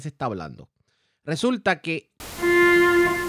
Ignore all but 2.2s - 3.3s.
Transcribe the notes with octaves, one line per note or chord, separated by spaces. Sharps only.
F4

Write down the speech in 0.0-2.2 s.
se está hablando. Resulta que